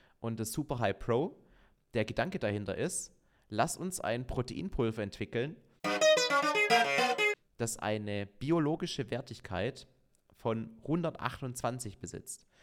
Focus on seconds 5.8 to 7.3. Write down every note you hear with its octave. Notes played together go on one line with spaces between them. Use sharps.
G2
D#5
B4
C#4
D4
G#4
A3
C#3
A#3
G#4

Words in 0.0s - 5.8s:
Und das Super High Pro, der Gedanke dahinter ist, lass uns ein Proteinpulver entwickeln,